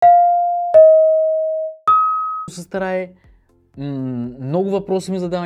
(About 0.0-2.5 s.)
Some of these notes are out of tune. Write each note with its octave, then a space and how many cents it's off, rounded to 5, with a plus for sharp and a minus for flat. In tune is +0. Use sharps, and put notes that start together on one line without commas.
F5 +5
D#5 +30
D#6 +35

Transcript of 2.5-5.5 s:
се старае, много въпроси ми задава